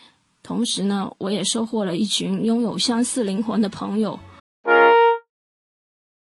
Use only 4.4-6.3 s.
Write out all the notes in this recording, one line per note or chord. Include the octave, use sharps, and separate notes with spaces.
G#3 C#4 F4 A#4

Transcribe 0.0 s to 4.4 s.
同时呢，我也收获了一群拥有相似灵魂的朋友，